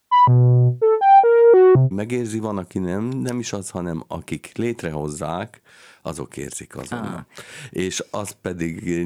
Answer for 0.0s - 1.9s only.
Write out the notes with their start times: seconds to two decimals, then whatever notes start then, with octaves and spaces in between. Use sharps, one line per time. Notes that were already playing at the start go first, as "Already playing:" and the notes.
0.11 B5
0.27 B2
0.82 A4
1.01 G5
1.24 A#4
1.54 F#4
1.75 C3